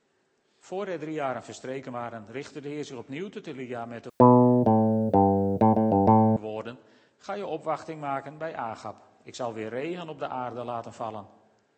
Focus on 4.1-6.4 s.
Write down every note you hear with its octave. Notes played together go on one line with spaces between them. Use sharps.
B2
A2
G2
A2
A2
G2
A2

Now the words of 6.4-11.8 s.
woorden: Ga je opwachting maken bij Agab. Ik zal weer regen op de aarde laten vallen.